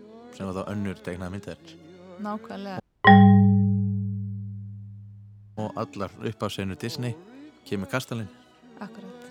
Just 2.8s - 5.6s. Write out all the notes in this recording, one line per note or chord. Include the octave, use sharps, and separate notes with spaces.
G#2 G3